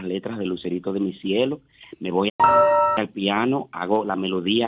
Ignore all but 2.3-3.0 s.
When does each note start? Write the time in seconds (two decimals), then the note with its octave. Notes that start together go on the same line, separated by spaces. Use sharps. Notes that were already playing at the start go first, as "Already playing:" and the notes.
2.40 A#5
2.44 E6
2.48 D5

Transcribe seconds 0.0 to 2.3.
letras de Lucerito de mi cielo, me voy